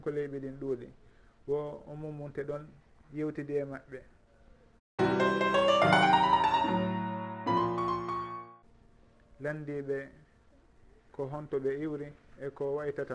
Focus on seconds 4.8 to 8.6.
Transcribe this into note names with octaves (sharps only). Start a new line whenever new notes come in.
C3 E3 G3 F#4
C5
C5
C#5
D5
C3 D#3 F#3 F5
F#5
G5
A#5
B5
A#5
A5
A#5
A2 F#3
A#2 F3 B5
C6
C#6
C6
C#6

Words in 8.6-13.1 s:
Landiɓe ko honto ɓe iwri e ko waytata